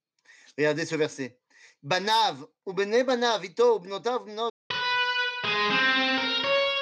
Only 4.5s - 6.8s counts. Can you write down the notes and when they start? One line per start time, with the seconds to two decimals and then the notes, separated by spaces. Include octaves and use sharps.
4.71 B4
5.44 G#3
5.71 C4
6.18 A#4
6.44 C#5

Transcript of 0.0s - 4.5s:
Regardez ce verset. בניו ובני בניו איתו ובנותיו